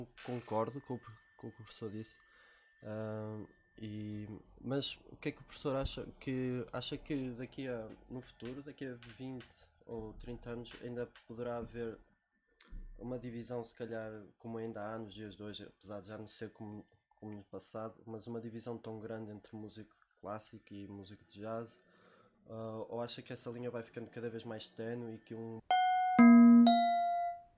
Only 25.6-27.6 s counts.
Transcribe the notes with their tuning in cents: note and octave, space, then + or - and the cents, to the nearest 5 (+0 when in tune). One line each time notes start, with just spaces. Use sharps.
F#5 -5
A#3 +25
F5 -5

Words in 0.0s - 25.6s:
concordo com o, com o que o professor disse. Uh, E, mas o que é que o professor acha que acha que daqui a no futuro, daqui a 20 ou 30 anos ainda poderá haver uma divisão se calhar como ainda há nos dias de hoje, apesar de já não ser como, como no passado, mas uma divisão tão grande entre músico clássico e músico de jazz? Uh, ou acha que essa linha vai ficando cada vez mais tenue e que um